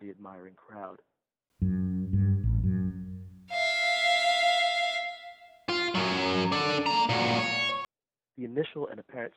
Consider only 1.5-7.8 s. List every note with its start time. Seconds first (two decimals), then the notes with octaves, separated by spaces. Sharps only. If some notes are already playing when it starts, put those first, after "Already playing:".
1.62 F#2
2.13 G2
2.44 A1
2.64 F#2
3.51 E5 F5
5.69 F4
5.95 F#2 F#3
6.52 D4 A4
6.86 A#3 A#5
7.09 A#2 F#4
7.39 C#5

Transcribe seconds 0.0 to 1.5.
the admiring crowd.